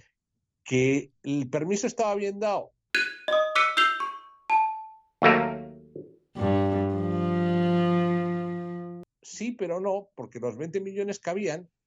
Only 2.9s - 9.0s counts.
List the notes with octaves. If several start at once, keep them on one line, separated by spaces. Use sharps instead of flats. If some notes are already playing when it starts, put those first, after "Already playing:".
F#6 G#6 D#7
D#5 D#6
D6 E6 F#6 B6 C#7 D#7
E6 G6 C7 F7 G7
C#6
A5
D#2 F#3 A3 A#3
G2
F3